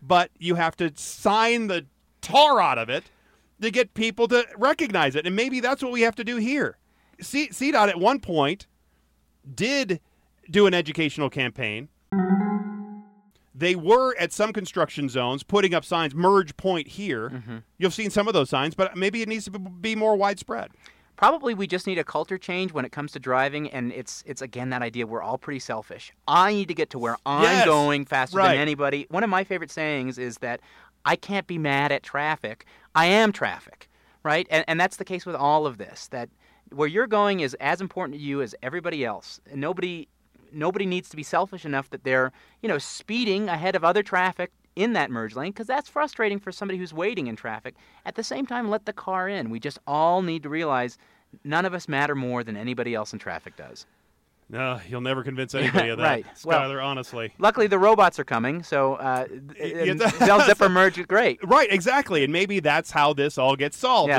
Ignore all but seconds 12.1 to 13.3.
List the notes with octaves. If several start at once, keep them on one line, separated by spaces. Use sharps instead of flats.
G3
F#3
G3
G#3